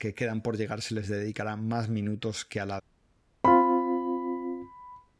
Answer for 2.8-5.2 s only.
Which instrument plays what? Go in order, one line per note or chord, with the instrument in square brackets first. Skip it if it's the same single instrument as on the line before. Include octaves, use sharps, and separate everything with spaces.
[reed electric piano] C4 F4 [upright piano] B5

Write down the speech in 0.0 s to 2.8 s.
que quedan por llegar se les dedicará más minutos que a la